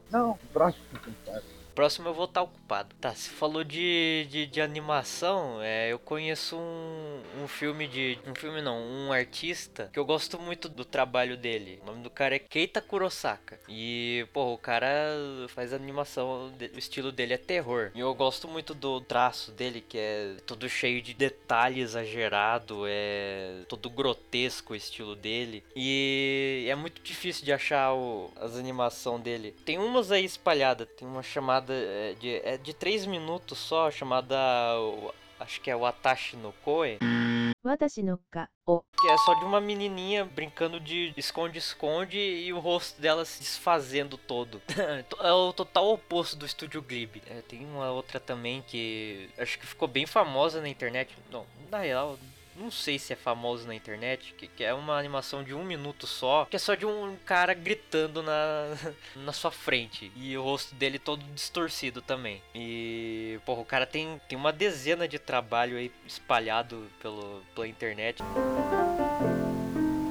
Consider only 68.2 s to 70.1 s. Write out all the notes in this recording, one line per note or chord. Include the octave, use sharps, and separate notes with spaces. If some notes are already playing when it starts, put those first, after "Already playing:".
Already playing: G2 A3
C4
D4
G4
F4
D4
C3 F3 A3 D4
D#4